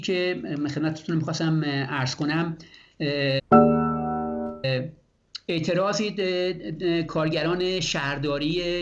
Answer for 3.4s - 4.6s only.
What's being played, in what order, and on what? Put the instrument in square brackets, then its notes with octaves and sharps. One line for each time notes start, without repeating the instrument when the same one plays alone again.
[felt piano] D#2 G#4 D5 F#5 E6